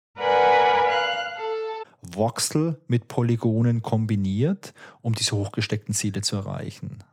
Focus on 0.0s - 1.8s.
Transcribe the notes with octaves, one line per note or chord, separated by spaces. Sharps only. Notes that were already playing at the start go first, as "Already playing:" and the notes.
A#4 B4 D5 F#5 G#5 B5
F5 F#6
A4